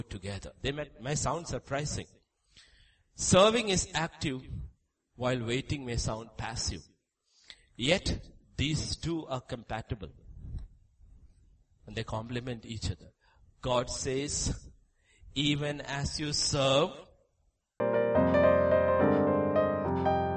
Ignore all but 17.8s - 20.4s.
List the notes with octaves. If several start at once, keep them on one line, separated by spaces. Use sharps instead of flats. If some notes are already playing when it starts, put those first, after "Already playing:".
Already playing: A#2 G3 C4 A#4 C5 D5
A#4 D5
F2 C3 G3 A#3 C5 D#5
D5
C5 D#5
C5 D#5
C5
G2 D3 G#3 C4 A#4 D5
C5
C5 D#5
F2 C3 G3
D#5 G5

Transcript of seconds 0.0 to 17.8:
together. They may, may sound surprising. Serving is active while waiting may sound passive. Yet these two are compatible. And they complement each other. God says, even as you serve,